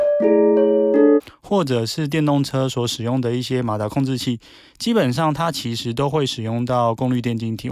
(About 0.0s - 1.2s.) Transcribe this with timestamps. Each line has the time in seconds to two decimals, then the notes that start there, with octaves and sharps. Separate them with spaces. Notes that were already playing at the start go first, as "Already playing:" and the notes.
Already playing: D5
0.20 A3 E4 G#4
0.57 C#5
0.94 D4 A4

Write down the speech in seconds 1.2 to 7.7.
或者是电动车所使用的一些马达控制器，基本上它其实都会使用到功率电晶体。